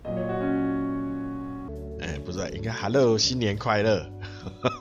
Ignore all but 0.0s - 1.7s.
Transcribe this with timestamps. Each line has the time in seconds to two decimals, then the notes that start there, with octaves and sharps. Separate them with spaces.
0.05 A#2 F#3 D#5
0.17 C#5
0.29 F#4
0.41 C#4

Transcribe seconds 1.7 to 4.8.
哎，不是，应该 Hello，新年快乐。